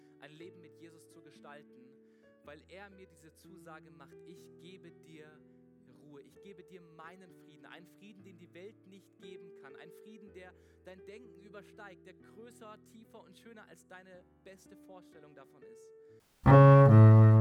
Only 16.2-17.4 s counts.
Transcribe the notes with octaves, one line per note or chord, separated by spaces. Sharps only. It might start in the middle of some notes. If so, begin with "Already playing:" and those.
C#3
A2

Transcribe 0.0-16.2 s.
ein Leben mit Jesus zu gestalten, weil er mir diese Zusage macht, ich gebe dir Ruhe, ich gebe dir meinen Frieden, einen Frieden, den die Welt nicht geben kann, einen Frieden, der dein Denken übersteigt, der größer, tiefer und schöner als deine beste Vorstellung davon ist.